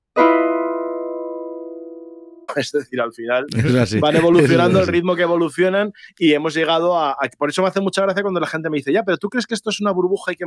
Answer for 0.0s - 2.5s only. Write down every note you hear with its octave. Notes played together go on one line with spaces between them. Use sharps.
E4 F4 B4 D#5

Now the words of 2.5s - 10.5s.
Es decir, al final así. van evolucionando así. ritmo que evolucionan y hemos llegado a, a- Por eso me hace mucha gracia cuando la gente me dice, ya, pero ¿tú crees que esto es una burbuja y que